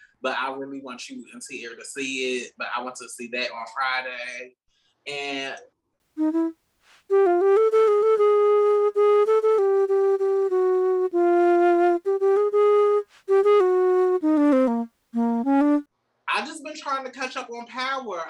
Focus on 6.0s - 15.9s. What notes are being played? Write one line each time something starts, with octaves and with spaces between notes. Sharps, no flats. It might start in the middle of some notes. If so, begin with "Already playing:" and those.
D#4
E4
G4
F4
G4
A4
A4
G#4
A4
G#4
G#4
A4
A4
G4
G4
G4
F#4
F4
G4
G4
G#4
G#4
G4
G#4
F#4
D#4
D4
C4
A#3
A#3
C#4
D4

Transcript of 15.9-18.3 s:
I just been trying to catch up on Power.